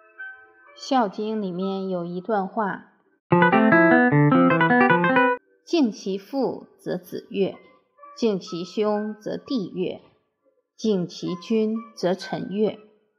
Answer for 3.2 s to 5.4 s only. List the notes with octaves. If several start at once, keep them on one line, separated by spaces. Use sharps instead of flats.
F3
B4
A3 C4 G4
F3 E4
B3
D3
F3 C4
E3 C5
B4
B3
G4
F3 B4
C5
C4
B4